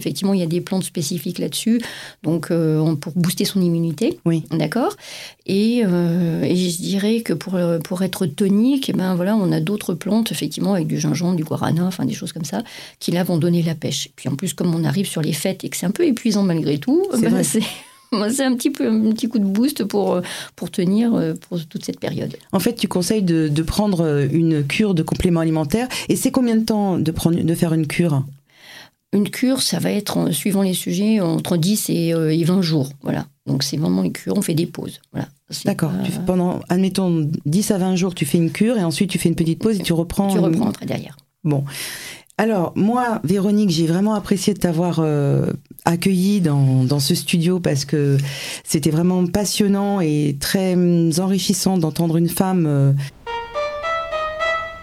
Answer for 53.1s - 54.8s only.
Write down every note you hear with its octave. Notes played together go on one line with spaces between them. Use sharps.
A#4
D5
E5
D#5
E5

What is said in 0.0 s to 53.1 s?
effectivement, il y a des plantes spécifiques là-dessus, donc euh, pour booster son immunité, oui. d'accord? Et, euh, et, je dirais que pour, pour être tonique, eh ben voilà, on a d'autres plantes, effectivement, avec du gingembre, du guarana, enfin des choses comme ça, qui là vont donner la pêche. Puis en plus, comme on arrive sur les fêtes et que c'est un peu épuisant malgré tout, ben, c'est c'est un petit, peu, un petit coup de boost pour, euh, pour tenir euh, pour toute cette période. En fait, tu conseilles de, de prendre euh, une cure de compléments alimentaires. Et c'est combien de temps de, prendre, de faire une cure? Une cure, ça va être, suivant les sujets, entre 10 et, 20 jours. Voilà. Donc c'est vraiment une cure, on fait des pauses. Voilà. D'accord. Pendant, admettons, 10 à 20 jours, tu fais une cure et ensuite tu fais une petite pause et tu reprends. Tu reprends après derrière. Bon. Alors, moi, Véronique, j'ai vraiment apprécié de t'avoir euh, accueilli dans, dans, ce studio parce que c'était vraiment passionnant et très hum, enrichissant d'entendre une femme euh,